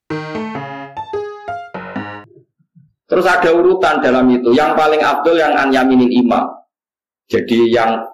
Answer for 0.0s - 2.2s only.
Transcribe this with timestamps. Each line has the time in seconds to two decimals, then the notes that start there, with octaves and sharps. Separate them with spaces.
0.10 D#3
0.35 A3
0.55 C#3
0.97 A5
1.13 G#4
1.48 F5
1.74 F#1
1.96 G#2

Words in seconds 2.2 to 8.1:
Terus ada urutan dalam itu. Yang paling abdul yang an yaminin imam. Jadi yang